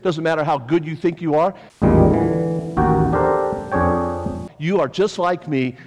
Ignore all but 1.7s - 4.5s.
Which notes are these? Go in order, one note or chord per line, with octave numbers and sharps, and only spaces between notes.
A1 E2 A#2 D#3 G3 G#3
D3 E3
A1 D#2 F#4 A#4 G5
D4 G4 A4 A#4 C5
F2 D4 G#4 C#5 G5